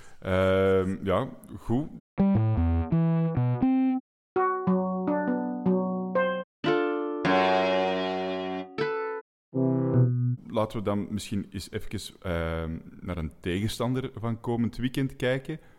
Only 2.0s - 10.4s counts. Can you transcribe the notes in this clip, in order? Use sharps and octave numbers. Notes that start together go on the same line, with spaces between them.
G3
A2
E2
E3
B2
C4
F#4
F#3
D4
B3
F#3
C5
D4 F4 A4
F#2 C#5
A4 B4
C3 E3
B2